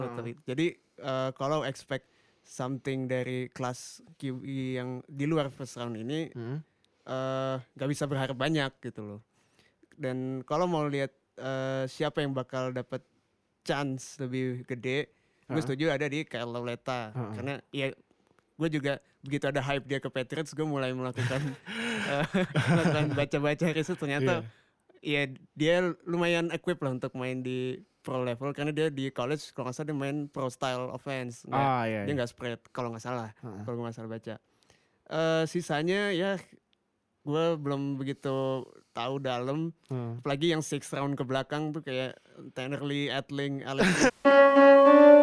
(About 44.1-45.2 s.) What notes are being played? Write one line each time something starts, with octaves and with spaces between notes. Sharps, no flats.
C#4
C#4
D4